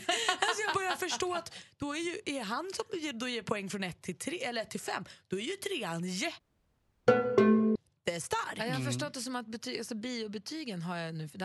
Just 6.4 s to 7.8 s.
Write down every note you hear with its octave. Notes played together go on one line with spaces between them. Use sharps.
B3 B4
A3 G4